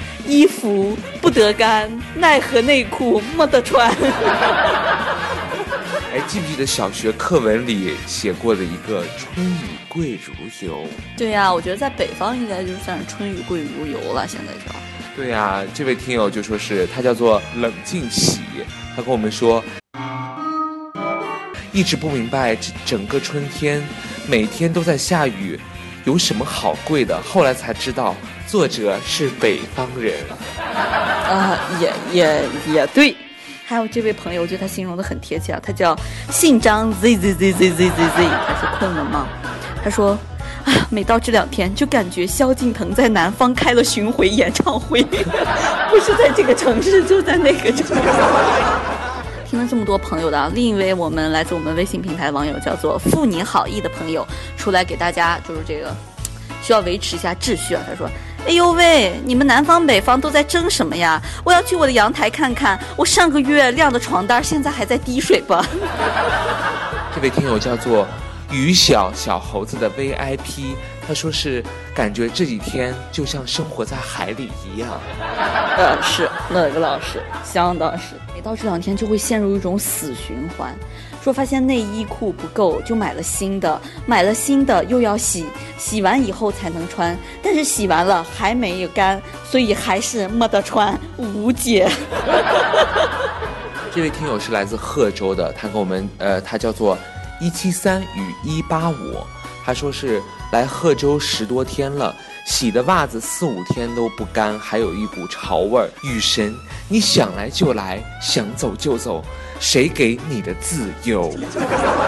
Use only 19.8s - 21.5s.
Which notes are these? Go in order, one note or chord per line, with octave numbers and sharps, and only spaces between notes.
B2
D#4
A2 G3 E4
F#4 G4 A4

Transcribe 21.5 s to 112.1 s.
一直不明白这整个春天每天都在下雨，有什么好贵的？后来才知道作者是北方人。啊，也也也对。还有这位朋友，我觉得他形容的很贴切啊，他叫 姓张 z z z z z z 他是困了吗？他说。啊，每到这两天，就感觉萧敬腾在南方开了巡回演唱会，不是在这个城市，就在那个城市。听了这么多朋友的，另一位我们来自我们微信平台网友叫做“富你好意”的朋友出来给大家就是这个需要维持一下秩序啊。他说：“哎呦喂，你们南方北方都在争什么呀？我要去我的阳台看看，我上个月晾的床单现在还在滴水吧？”这位听友叫做 于小小猴子的 VIP，他说是感觉这几天就像生活在海里一样。呃，是那个老师，相当是。每到这两天就会陷入一种死循环，说发现内衣裤不够，就买了新的，买了新的又要洗，洗完以后才能穿，但是洗完了还没有干，所以还是没得穿，无解。这位听友是来自贺州的，他跟我们呃，他叫做一七三与一八五，他说是来贺州十多天了，洗的袜子四五天都不干，还有一股潮味儿。雨神，你想来就来，想走就走，谁给你的自由？